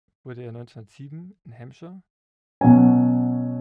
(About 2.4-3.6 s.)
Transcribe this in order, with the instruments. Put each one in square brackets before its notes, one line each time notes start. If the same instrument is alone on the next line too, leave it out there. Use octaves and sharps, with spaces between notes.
[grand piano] B2 F#3 C#4 G#5